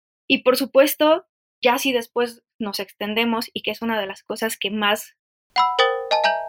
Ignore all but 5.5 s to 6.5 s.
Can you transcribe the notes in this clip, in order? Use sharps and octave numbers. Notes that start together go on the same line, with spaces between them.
F#5 B5 E6
A#4 C5 G5 D#6 A6 F#7
D#5 G#5 A5
E5 G#5 A#5 G6 F#7